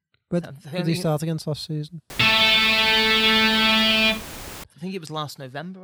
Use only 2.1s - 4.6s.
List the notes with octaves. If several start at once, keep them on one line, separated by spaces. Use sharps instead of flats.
A3 A4